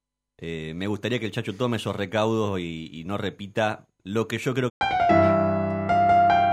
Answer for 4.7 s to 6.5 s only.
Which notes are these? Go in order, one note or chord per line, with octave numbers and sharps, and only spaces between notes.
G5
F#5
F5
G2 E3 E5
F5
F5
G5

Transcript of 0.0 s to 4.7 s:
me gustaría que el Chacho tome esos recaudos y, no repita lo que yo creo